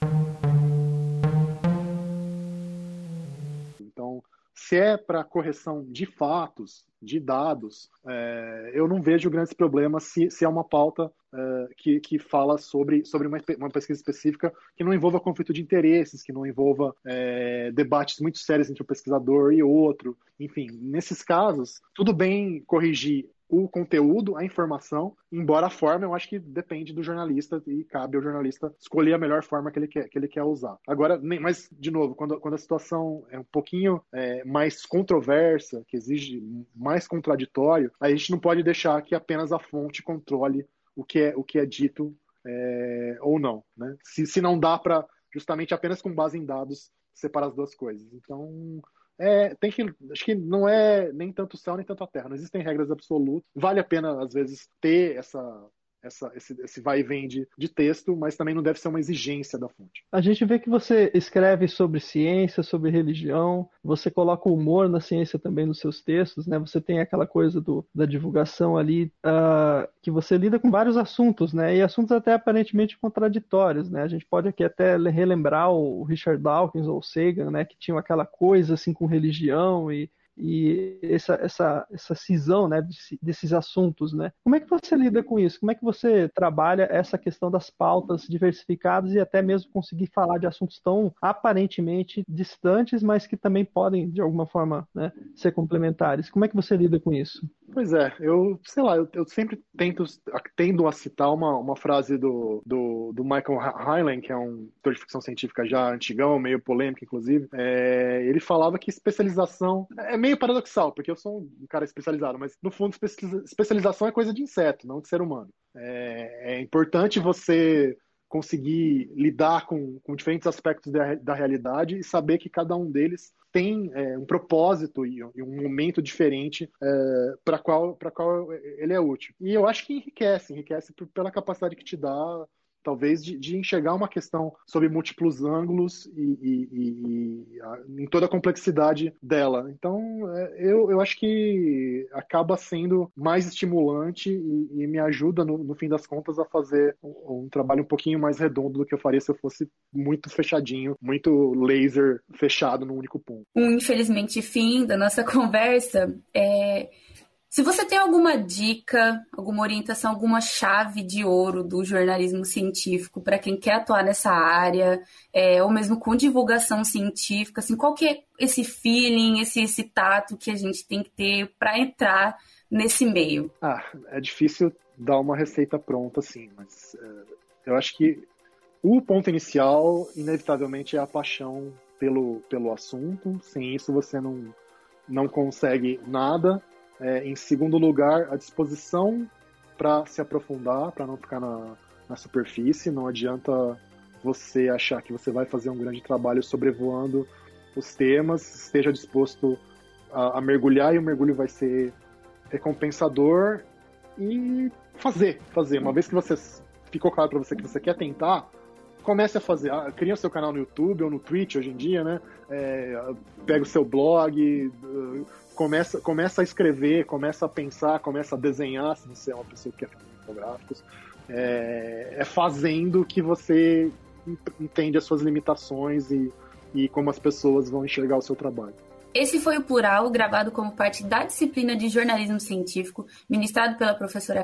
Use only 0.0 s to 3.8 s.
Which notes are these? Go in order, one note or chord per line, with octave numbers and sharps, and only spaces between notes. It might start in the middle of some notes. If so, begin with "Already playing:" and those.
D#3
D3
D#3
F3
E3
C#3
D3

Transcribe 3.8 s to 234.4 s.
Então, se é para correção de fatos, de dados, é, eu não vejo grandes problemas se, se é uma pauta é, que, que fala sobre, sobre uma, uma, pesquisa específica que não envolva conflito de interesses, que não envolva é, debates muito sérios entre o pesquisador e outro. Enfim, nesses casos, tudo bem corrigir o conteúdo, a informação, embora a forma eu acho que depende do jornalista e cabe ao jornalista escolher a melhor forma que ele quer, que ele quer usar. Agora, mas, de novo, quando, quando a situação é um pouquinho é, mais controversa, que exige mais contraditório, a gente não pode deixar que apenas a fonte controle o que é, o que é dito é, ou não. Né? Se, se não dá para, justamente apenas com base em dados, separar as duas coisas. Então, é, tem que. Acho que não é nem tanto o céu nem tanto a terra. Não existem regras absolutas. Vale a pena, às vezes, ter essa, essa, esse, esse vai e vem de, de texto, mas também não deve ser uma exigência da fonte. A gente vê que você escreve sobre ciência, sobre religião, você coloca humor na ciência também nos seus textos, né? Você tem aquela coisa do, da divulgação ali, uh, que você lida com vários assuntos, né? E assuntos até aparentemente contraditórios, né? A gente pode aqui até relembrar o Richard Dawkins ou o Sagan, né? Que tinham aquela coisa assim com religião e e essa, essa, essa cisão né, desses assuntos. Né? Como é que você lida com isso? Como é que você trabalha essa questão das pautas diversificadas e até mesmo conseguir falar de assuntos tão aparentemente distantes, mas que também podem, de alguma forma, né, ser complementares? Como é que você lida com isso? Pois é, eu sei lá, eu, eu sempre tento tendo a citar uma, uma frase do, do, do Michael Hyland, que é um autor de ficção científica já antigão, meio polêmico, inclusive. É, ele falava que especialização é meio paradoxal, porque eu sou um cara especializado, mas no fundo especialização é coisa de inseto, não de ser humano. É, é importante você conseguir lidar com, com diferentes aspectos da, da, realidade e saber que cada um deles tem é, um propósito e, um momento diferente é, para qual, qual ele é útil. E eu acho que enriquece, enriquece pela capacidade que te dá talvez de, de, enxergar uma questão sob múltiplos ângulos e, e, e, e a, em toda a complexidade dela. Então, é, eu, eu acho que acaba sendo mais estimulante e, me ajuda, no, no, fim das contas, a fazer um, um, trabalho um pouquinho mais redondo do que eu faria se eu fosse muito fechadinho, muito laser fechado no único ponto. Um, infelizmente, fim da nossa conversa é se você tem alguma dica, alguma orientação, alguma chave de ouro do jornalismo científico para quem quer atuar nessa área, é, ou mesmo com divulgação científica, assim, qual que é esse feeling, esse, esse tato que a gente tem que ter para entrar nesse meio? Ah, é difícil dar uma receita pronta, assim, mas é, eu acho que o ponto inicial, inevitavelmente, é a paixão pelo, pelo assunto. Sem isso, você não, não consegue nada. É, em segundo lugar, a disposição para se aprofundar, para não ficar na, na superfície. Não adianta você achar que você vai fazer um grande trabalho sobrevoando os temas, esteja disposto a, a mergulhar e o mergulho vai ser recompensador e fazer, fazer. Uma vez que você ficou claro para você que você quer tentar, comece a fazer. Ah, cria o seu canal no YouTube ou no Twitch hoje em dia, né? É, pega o seu blog, começa, começa a escrever, começa a pensar, começa a desenhar, se você é uma pessoa que quer fazer infográficos. É, é fazendo que você entende as suas limitações e, e como as pessoas vão enxergar o seu trabalho. Esse foi o Plural, gravado como parte da disciplina de jornalismo científico, ministrado pela professora